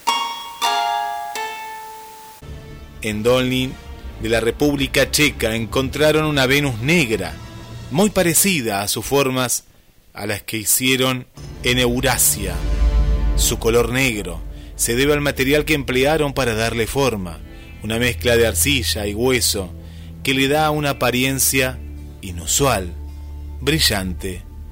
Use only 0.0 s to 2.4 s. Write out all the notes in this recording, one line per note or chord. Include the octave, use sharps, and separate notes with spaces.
A#5 C#6
G#4 F5 A#5 D6
A4